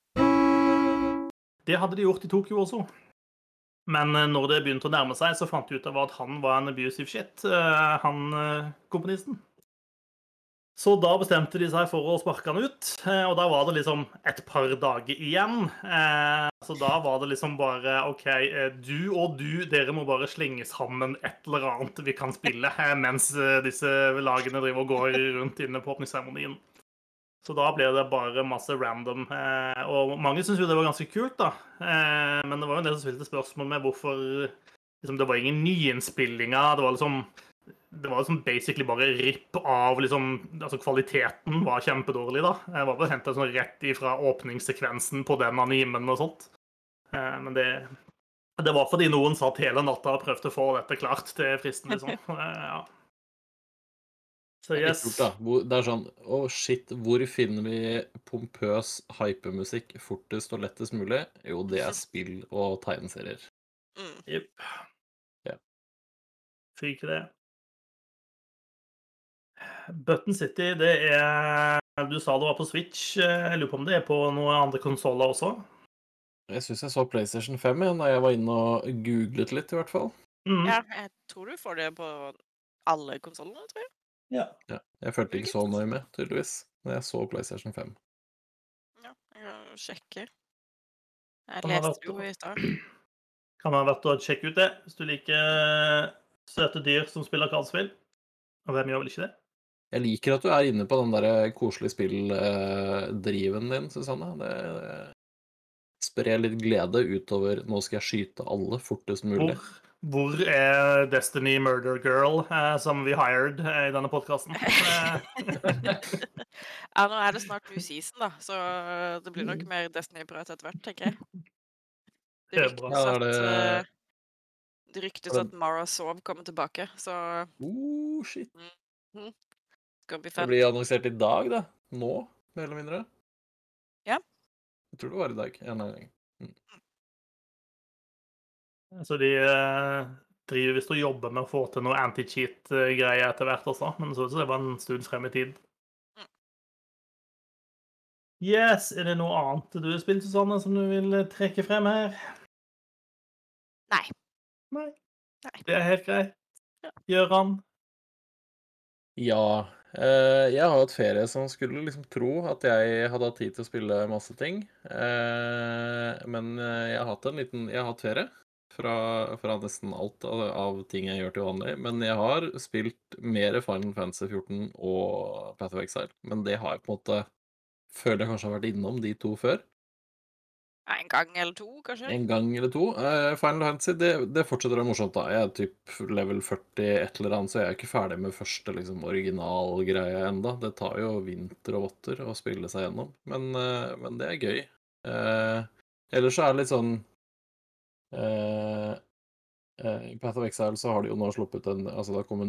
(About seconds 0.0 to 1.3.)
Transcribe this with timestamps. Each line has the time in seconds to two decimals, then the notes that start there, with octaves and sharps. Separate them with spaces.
0.17 C#4 E4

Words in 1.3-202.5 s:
Det hadde de gjort i Tokyo også. Men eh, når det begynte å nærme seg, så fant de ut av at han var en abusive shit, eh, han komponisten. Så da bestemte de seg for å sparke han ut, eh, og da var det liksom et par dager igjen. Eh, så da var det liksom bare OK, eh, du og du, dere må bare slenge sammen et eller annet vi kan spille, mens disse lagene driver og går rundt inne på åpningsseremonien. Så da ble det bare masse random. Og mange syntes jo det var ganske kult, da. Men det var jo en del som stilte spørsmål med hvorfor liksom, Det var ingen nyinnspillinger. Det var liksom det var liksom basically bare ripp av liksom Altså, kvaliteten var kjempedårlig, da. Jeg var bare henta sånn rett ifra åpningssekvensen på den animen og sånt. Eh, men det det var fordi noen satt hele natta og prøvde å få dette klart til fristen, liksom. Eh, ja. Så yes. Det er, er sånn Å, oh shit, hvor finner vi pompøs hypemusikk fortest og lettest mulig? Jo, det er spill og tegneserier. Mm. Jepp. Ja. Fikk det. Button City, det er Du sa det var på Switch. Jeg lurer på om det er på noen andre konsoller også? Jeg syns jeg så PlayStation 5 igjen da jeg var inne og googlet litt, i hvert fall. Mm. Ja, jeg tror du får det på alle konsollene, tror jeg. Ja. ja. Jeg følte ikke så nøye med, tydeligvis, når jeg så PlayStation 5. Ja, jeg kan sjekke. Jeg leste jo i stad. Kan være verdt å sjekke ut det, hvis du liker søte dyr som spiller kardspill. Og hvem gjør vel ikke det? Jeg liker at du er inne på den der koselige spilldriven din, Susanne. Det, det sprer litt glede utover 'nå skal jeg skyte alle fortest mulig'. Hvor, hvor er Destiny Murder Girl, eh, som vi hired eh, i denne podkasten? ja, nå er det snart new season, da, så det blir nok mer Destiny-prat etter hvert, tenker jeg. Det ryktes at, uh, det ryktes at Mara Sov kommer tilbake, så oh, shit. Mm. Skal bli fett. Det blir annonsert i dag, da. Nå, mer eller mindre. Ja. Jeg tror det var i dag. En eller annen gang. Mm. Så de uh, driver visst og jobber med å få til noe anti-cheat-greier etter hvert også, men så ut som det var en stund frem i tid. Yes, Er det noe annet du har spilt, Susanne, som du vil trekke frem her? Nei. Nei. Nei. Det er helt greit. Ja. Gjøran? Ja. Eh, jeg har hatt ferie som skulle liksom tro at jeg hadde hatt tid til å spille masse ting. Eh, men eh, jeg har hatt en liten Jeg har hatt ferie fra, fra nesten alt av, av, ting jeg gjør til vanlig. Men jeg har spilt mer Final Fantasy 14 og Path of Exile. Men det har jeg på en måte Føler jeg kanskje har vært innom de to før. En gang eller to, kanskje? En gang eller to. Uh, Final Fantasy det, det, fortsetter å være morsomt. da. Jeg er typ level 40 et eller annet, så jeg er ikke ferdig med første liksom, originalgreie enda. Det tar jo vinter og votter å spille seg gjennom, men, uh, men det er gøy. Uh, ellers så er det litt sånn I Path of Exile så har de jo nå sluppet en Altså det har kommet